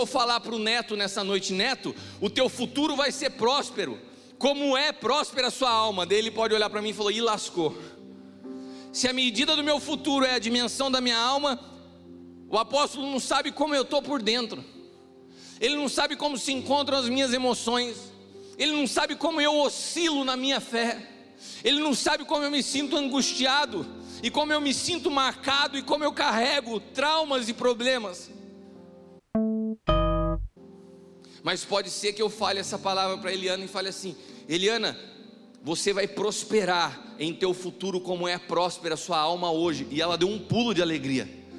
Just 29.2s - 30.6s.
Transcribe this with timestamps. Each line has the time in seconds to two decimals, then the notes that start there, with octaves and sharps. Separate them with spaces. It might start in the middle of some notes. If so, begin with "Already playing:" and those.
29.35 A3
29.89 F#1 E3 D#5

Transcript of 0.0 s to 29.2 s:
eu falar para o neto nessa noite, neto, o teu futuro vai ser próspero. Como é próspera a sua alma? Daí ele pode olhar para mim e falar: e lascou. Se a medida do meu futuro é a dimensão da minha alma, o apóstolo não sabe como eu estou por dentro. Ele não sabe como se encontram as minhas emoções ele não sabe como eu oscilo na minha fé, ele não sabe como eu me sinto angustiado, e como eu me sinto marcado, e como eu carrego traumas e problemas.